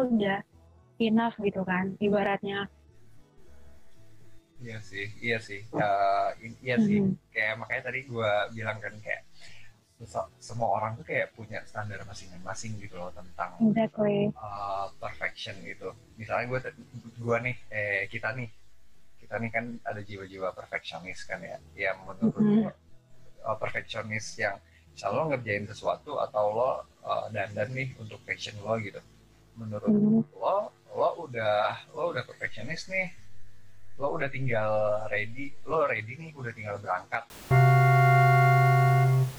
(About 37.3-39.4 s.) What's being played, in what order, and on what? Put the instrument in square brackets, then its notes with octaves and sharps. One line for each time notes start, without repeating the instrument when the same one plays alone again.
[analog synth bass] C3 [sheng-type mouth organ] F#4 F5